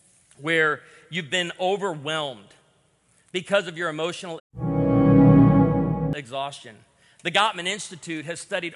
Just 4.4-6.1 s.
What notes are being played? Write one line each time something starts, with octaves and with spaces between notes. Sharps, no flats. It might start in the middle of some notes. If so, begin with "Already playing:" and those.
B1 A#2 D#3 E3 G3 C#4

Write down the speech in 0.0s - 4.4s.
where you've been overwhelmed because of your emotional